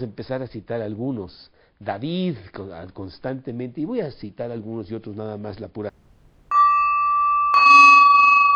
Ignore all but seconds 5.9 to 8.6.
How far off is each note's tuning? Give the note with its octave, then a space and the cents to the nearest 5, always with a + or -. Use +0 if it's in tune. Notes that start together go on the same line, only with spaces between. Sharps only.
D6 -10
D6 -45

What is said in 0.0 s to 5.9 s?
a empezar a citar algunos. David constantemente, y voy a citar algunos y otros nada más, la pura